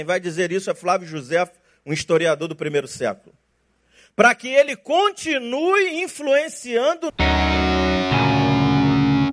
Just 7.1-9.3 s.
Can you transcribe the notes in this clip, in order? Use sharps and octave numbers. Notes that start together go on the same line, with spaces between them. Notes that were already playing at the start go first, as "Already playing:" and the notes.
D2 F#3 C#4 D#4 F#4
D2 A#2 C#3 G#5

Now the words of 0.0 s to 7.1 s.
vai dizer isso é Flávio José um historiador do primeiro século, para que ele continue influenciando